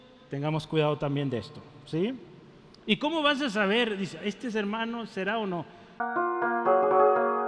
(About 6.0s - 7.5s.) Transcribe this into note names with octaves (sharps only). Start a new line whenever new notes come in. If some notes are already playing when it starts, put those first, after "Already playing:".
Already playing: A#3 F#5
F4
A#3
F#3 G#4
G#4
F#3
G#4
A#3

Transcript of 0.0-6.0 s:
tengamos cuidado también de esto. ¿Sí? ¿Y cómo vas a saber? Dice, ¿este es hermano será o no?